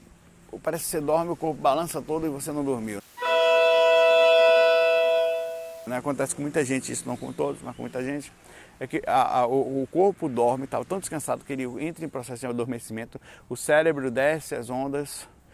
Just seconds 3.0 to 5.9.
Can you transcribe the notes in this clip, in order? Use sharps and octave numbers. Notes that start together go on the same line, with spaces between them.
B4 E5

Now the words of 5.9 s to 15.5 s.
Né? Acontece com muita gente, isso não com todos, mas com muita gente. É que a, a, o, o, corpo dorme, está tão descansado que ele entra em processo de adormecimento, o cérebro desce as ondas,